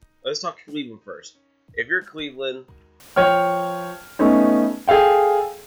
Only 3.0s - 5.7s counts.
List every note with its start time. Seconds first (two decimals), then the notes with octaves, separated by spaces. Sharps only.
3.16 F3 C#5 G5 F6
4.19 A3 B3 C#4 D#4
4.88 G#4 A4 F5 G5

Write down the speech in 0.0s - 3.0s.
Let's talk Cleveland first. If you're Cleveland,